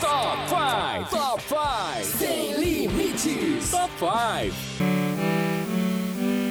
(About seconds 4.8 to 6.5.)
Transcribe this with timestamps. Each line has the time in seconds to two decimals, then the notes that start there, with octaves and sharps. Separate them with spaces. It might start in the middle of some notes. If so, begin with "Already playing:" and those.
Already playing: D3 F#3
5.18 E3 G3
5.68 F#3 A3
6.17 G3 B3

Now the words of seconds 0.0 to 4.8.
Top 5. Top 5. Sem Limites. Top 5.